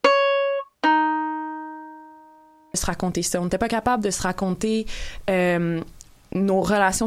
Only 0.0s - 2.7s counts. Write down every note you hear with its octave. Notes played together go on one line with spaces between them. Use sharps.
C#5
D#4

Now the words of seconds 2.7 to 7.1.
se raconter ça. On n'était pas capable de se raconter euh, nos relations